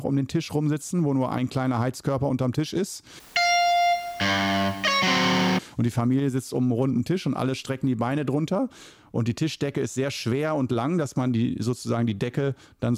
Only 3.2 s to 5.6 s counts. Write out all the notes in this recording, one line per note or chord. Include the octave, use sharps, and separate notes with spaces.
F5
G2
C#5 D#5
F#3 C4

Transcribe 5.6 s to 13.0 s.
und die Familie sitzt um einen runden Tisch und alle strecken die Beine drunter und die Tischdecke ist sehr schwer und lang, dass man die sozusagen die Decke dann